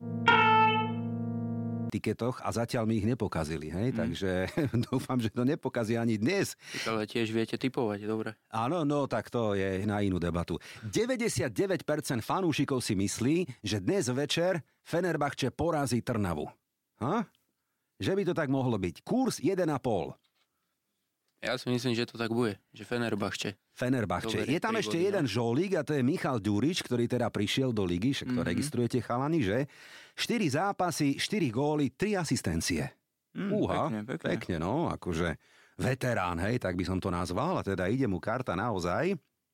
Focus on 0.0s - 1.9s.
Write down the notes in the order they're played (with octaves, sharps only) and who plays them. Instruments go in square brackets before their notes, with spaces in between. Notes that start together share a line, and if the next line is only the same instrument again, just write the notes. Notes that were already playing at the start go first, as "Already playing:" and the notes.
Already playing: [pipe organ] A2 E3 A#3
[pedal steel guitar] A#4
A4